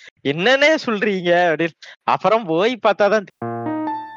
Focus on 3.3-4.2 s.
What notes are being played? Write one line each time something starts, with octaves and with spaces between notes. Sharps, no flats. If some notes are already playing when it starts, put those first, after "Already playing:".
A#2
D#4
A5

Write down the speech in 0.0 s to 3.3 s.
என்னன்னே சொல்றீங்க அப்படின்னு. அப்புறம் போய் பார்த்தாதான்